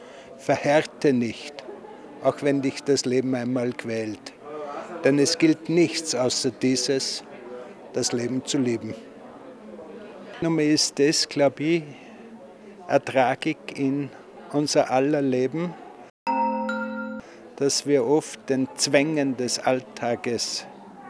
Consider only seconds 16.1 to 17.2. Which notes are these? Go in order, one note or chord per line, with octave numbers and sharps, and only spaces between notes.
A3 C4 A#5
F6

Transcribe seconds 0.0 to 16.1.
Verhärte nicht, auch wenn dich das Leben einmal quält. Denn es gilt nichts außer dieses, das Leben zu lieben. Nun ist das, glaube ich, eine Tragik in unser aller Leben,